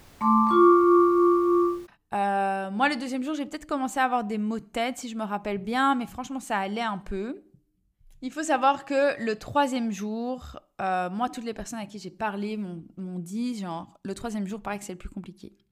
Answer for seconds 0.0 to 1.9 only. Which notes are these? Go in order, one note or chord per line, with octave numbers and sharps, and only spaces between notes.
A3 C6 D6
F4 C#6 D6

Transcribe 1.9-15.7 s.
euh, moi, le deuxième jour, j'ai peut-être commencé à avoir des maux de tête, si je me rappelle bien, mais franchement, ça allait un peu. Il faut savoir que le troisième jour, euh, moi, toutes les personnes à qui j'ai parlé m'ont dit, genre, le troisième jour, paraît que c'est le plus compliqué.